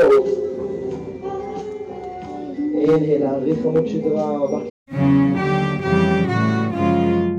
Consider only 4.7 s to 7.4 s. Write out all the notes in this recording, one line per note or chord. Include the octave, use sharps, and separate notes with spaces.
E2 C#3 F#3 C#4
D#2 D3 F#3 G4
F2 C#3 E3 G3 G4
A2 E3 G3 F#4
F#2 C#3 F3 G#3 F4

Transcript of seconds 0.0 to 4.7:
fold. Inhale, להאריך עמוד שדרה, מבט